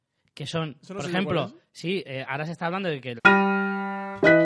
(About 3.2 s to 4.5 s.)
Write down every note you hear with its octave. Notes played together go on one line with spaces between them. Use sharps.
G3 F6 A#6 D#7
E3 D#5 F#6 B6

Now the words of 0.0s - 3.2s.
Que son, Eso no por ejemplo, sí, eh, ahora se está hablando de que el